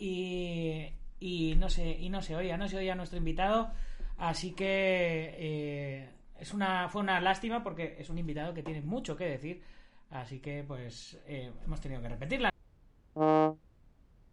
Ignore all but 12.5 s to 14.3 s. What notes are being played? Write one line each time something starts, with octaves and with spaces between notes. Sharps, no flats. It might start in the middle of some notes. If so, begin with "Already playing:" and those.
D#3